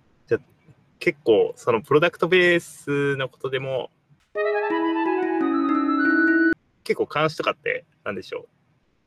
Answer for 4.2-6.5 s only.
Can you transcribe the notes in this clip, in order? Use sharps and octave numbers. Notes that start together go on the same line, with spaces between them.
G#4 D#5
E5
G#5
A5
E4 B5
B5
A5
F#4 G#5
F#5
E4
G#5
C#4 D#6
E6
D#6
D#4
C#4 E6
E6
F#6
E4
D#4
E4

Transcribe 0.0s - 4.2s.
じゃあ、結構、そのプロダクトベースのことでも、